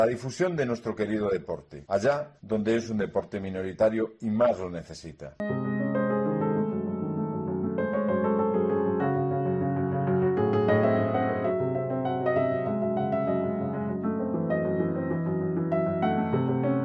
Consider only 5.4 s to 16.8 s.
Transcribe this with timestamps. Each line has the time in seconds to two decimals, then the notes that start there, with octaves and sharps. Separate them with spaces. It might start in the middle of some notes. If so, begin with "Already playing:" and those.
Already playing: G#3 D#5
5.49 C3
5.64 G#3
5.79 C#4
5.95 G#3 C5
6.10 G#3 G#4
6.26 D#3 G#4
6.41 G#3 A4
6.56 A3
6.71 F#2
6.86 F#2
7.01 D#3
7.17 A3
7.32 F#2
7.48 F#2
7.63 A3
7.78 G#3 C5
7.93 G#3 C#5
8.08 F#2 C5
8.24 G#3 A4
8.39 G#3 A4
8.54 F#2 G#4
8.69 F#2 G#4
8.85 F#2
9.00 C#3 F#4
9.16 C#3
9.31 C#3
9.45 F#2
9.61 C#3
9.76 F#2
9.92 C#3
10.07 F#2
10.22 F#3 F#4
10.37 A2 G#4
10.53 A2 G#4
10.68 A2 D#5
10.83 C4 E5
10.98 A2
11.14 C4 F#5
11.29 C4
11.44 F#3 E5
11.60 C3
11.75 C4 E5
11.90 C4
12.05 F#3 F#5
12.21 F#3
12.26 D#5
12.36 C3 E5
12.51 F#3
12.66 G#3 E5
12.82 F#2 E5
12.97 C#3 F#5
13.12 C#3 E5
13.27 F#2 D#5
13.43 G#3
13.58 C#3
13.73 G#3
13.89 F#2
14.04 A3
14.19 C4
14.34 E3
14.50 F#2 D#5
14.65 F#2
14.80 E3
14.95 C4
15.11 E3
15.26 F#2
15.41 F#2
15.56 E3
15.71 F#2 E5
15.86 F#2
16.02 A3 F#5
16.17 A3
16.33 C3
16.48 C3
16.63 C#4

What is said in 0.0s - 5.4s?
la difusión de nuestro querido deporte, allá donde es un deporte minoritario y más lo necesita.